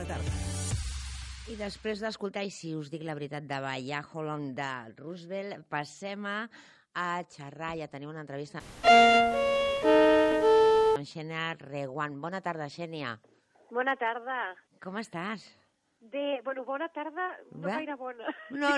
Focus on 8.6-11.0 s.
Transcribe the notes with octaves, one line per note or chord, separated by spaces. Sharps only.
A#3 F5
C#5
D#4 A4
A4